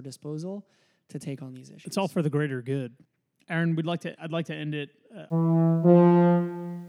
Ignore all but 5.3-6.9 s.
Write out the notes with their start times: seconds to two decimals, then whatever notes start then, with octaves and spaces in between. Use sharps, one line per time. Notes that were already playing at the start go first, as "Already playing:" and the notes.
Already playing: E3
5.84 F3